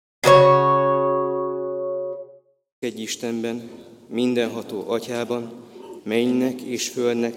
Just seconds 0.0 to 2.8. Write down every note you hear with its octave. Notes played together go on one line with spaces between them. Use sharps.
C#3 F#4 A#4 C#5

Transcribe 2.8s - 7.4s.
egy Istenben, mindenható atyában, mennynek és földnek